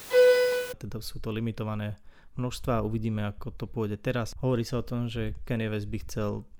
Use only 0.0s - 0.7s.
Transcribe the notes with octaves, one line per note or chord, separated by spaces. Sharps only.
B4